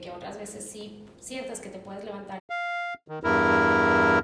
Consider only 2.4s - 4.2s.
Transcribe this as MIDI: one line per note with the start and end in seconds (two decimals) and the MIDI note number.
2.50 2.94 77
3.08 3.19 51
3.24 4.19 40
3.24 4.19 43
3.24 4.19 64
3.24 4.19 70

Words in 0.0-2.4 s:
que otras veces sí sientas que te puedes levantar